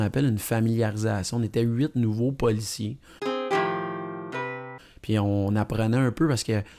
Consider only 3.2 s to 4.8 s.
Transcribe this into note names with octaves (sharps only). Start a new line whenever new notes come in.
C4 G#4
A2 D#3 F3 G#3 G4
C3 B4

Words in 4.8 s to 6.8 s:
Puis on apprenait un peu parce que